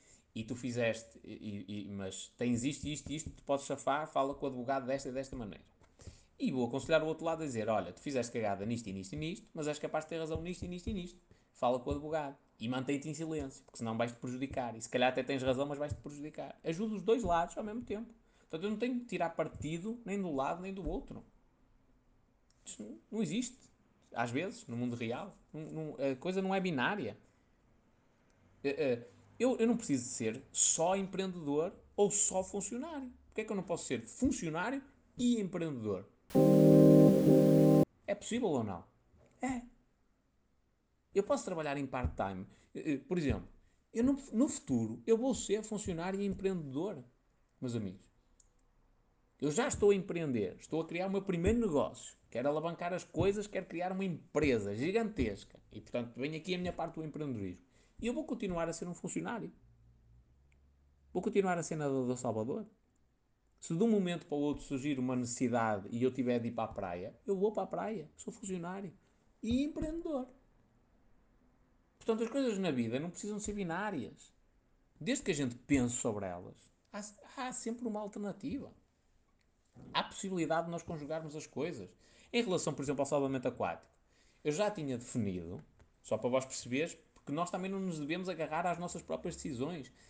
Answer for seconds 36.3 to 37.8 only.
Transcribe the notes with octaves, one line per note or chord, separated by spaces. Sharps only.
D#3 G3 C4
D#3 G3 C4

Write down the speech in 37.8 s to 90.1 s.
É possível ou não? É. Eu posso trabalhar em part-time. Eh, eh, por exemplo, eu no, no futuro eu vou ser funcionário e empreendedor, meus amigos. Eu já estou a empreender, estou a criar o meu primeiro negócio, quero alavancar as coisas, quero criar uma empresa gigantesca. E portanto, vem aqui a minha parte do empreendedorismo. E eu vou continuar a ser um funcionário. Vou continuar a ser nadador do Salvador. Se de um momento para o outro surgir uma necessidade e eu tiver de ir para a praia, eu vou para a praia. Sou funcionário e empreendedor. Portanto, as coisas na vida não precisam ser binárias. Desde que a gente pense sobre elas, há, há sempre uma alternativa. Há possibilidade de nós conjugarmos as coisas. Em relação, por exemplo, ao salvamento aquático, eu já tinha definido, só para vós perceberes, porque nós também não nos devemos agarrar às nossas próprias decisões.